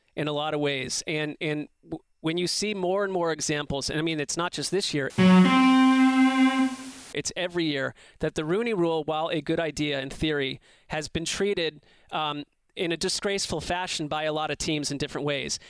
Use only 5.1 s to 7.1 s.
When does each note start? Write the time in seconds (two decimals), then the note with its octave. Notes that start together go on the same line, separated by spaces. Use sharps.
5.19 F#3
5.45 C4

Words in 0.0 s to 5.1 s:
in a lot of ways and and when you see more and more examples and i mean it's not just this year